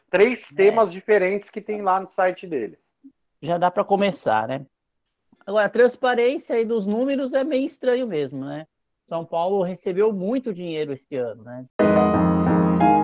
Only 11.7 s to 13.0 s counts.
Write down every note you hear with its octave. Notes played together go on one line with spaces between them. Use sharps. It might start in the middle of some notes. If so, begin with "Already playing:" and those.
F2 D#3 G#3 B4 D#5
D#5 F#5
F2 D#3 G#3
F2 D#3 G#3
D#3 G#3 F5 G#5